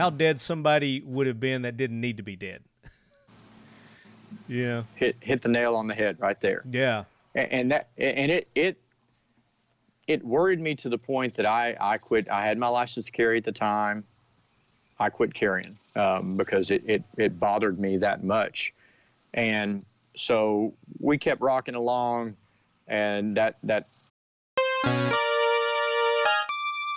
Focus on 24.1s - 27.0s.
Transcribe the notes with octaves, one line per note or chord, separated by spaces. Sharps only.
C5
B2 C#4
A#4 D5
D#5 G#5 F6
D6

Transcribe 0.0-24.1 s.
how dead somebody would have been that didn't need to be dead. yeah. Hit hit the nail on the head right there. Yeah. And that and it it it worried me to the point that I I quit. I had my license to carry at the time. I quit carrying um, because it, it it bothered me that much, and so we kept rocking along, and that that